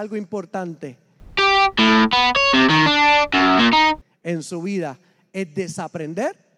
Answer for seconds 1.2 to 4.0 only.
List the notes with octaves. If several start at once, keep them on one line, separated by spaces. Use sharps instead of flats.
G4
A2
B3
C#5
C3
D#3
D4
F#2
A#2
D#4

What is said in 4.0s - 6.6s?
en su vida, es desaprender